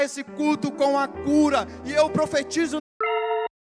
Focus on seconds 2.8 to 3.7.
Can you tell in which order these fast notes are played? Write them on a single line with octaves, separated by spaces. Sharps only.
A4 F5 A#5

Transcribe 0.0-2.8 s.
esse culto com a cura, e eu profetizo